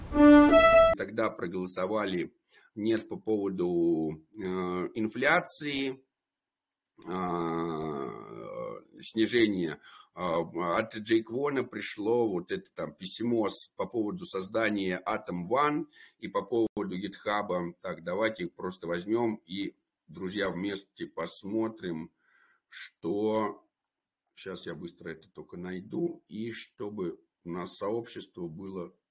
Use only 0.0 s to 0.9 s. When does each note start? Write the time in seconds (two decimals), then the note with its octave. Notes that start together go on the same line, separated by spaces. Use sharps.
0.14 D4
0.53 E5